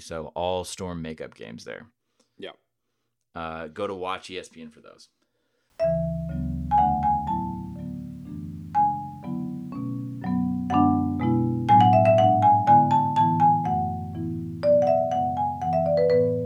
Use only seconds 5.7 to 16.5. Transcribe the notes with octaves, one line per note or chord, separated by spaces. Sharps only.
D2 C#3 E3 E5
D2 C#3 F#3 B3
G#5
E2 D3 A3 D4 F#5
G#5
A2 F#3 B3 E4 A5
D3 F#3 B3
F#2 E3 A3 D4
C#3 G#3 D4 G#5
D3 F#3 B3 E4
B2 A3 C#4
F#2 D3 F#3 B3
F#2 D3 G#3 B3 D4 F#5
B2 G#3 B3 E4
A2 F#3 B3 D4 G#5
F#5
E5
E5
G#2 G#3 D4 F#5
G#5
D3 G#3 B3 E4 G#5
A5
A2 E3 B3 E4 A5
G#5
F#2 D3 A3 F#5
A2 E3 B3 E4
B2 F#3 B3 D5
F#5
E5
F#2 C#3 G#3 B3 F#5
G#5
F#2 E3 B3 F#5
E5
D5
B4
A2 E3 B3 B4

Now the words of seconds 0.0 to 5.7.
So all Storm makeup games there. Yeah. Uh, go to Watch ESPN for those.